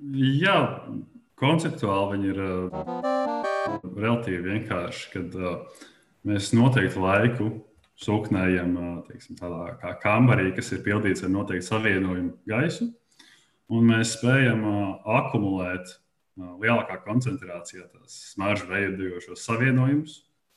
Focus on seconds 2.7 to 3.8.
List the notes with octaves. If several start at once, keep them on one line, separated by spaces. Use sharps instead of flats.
D#2 D#3 F#3
F3 B3
C4 D5
A#3 D4
G4 D5 D#5 G5 C#6 G6
G#2 C#3 E4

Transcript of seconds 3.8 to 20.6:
relatīvi vienkārši, kad uh, mēs noteiktu laiku sūknējam uh, teiksim, tādā kā kambarī, kas ir pildīts ar noteiktu savienojumu gaisu, un mēs spējam uh, akumulēt uh, lielākā koncentrācijā tās smaržu veidojošos savienojumus